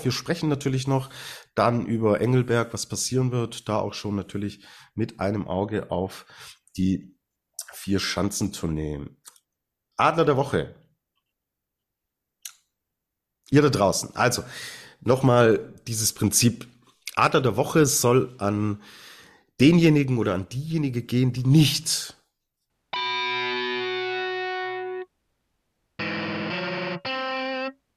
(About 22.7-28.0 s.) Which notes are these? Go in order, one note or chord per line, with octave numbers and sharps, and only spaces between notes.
F#4 B5
G#2 E3
F3 F#3
C4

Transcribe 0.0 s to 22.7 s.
Wir sprechen natürlich noch dann über Engelberg, was passieren wird. Da auch schon natürlich mit einem Auge auf die vier Schanzentournee. Adler der Woche. Ihr da draußen. Also, nochmal dieses Prinzip. Adler der Woche soll an denjenigen oder an diejenige gehen, die nicht